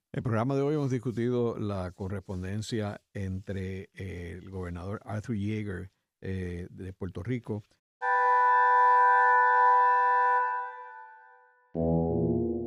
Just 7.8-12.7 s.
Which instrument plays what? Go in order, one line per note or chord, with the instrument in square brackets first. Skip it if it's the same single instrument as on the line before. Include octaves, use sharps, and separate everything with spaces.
[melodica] B4 G5 A5
[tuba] E2
A#2